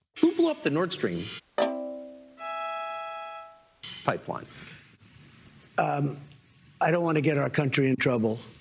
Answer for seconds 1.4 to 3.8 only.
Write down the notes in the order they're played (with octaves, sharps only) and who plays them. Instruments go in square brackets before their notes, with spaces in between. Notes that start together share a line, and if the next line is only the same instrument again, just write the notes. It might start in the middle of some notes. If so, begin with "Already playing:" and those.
[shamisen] C4 E4 D5
[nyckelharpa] E5 G#5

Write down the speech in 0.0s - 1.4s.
Who blew up the Nord Stream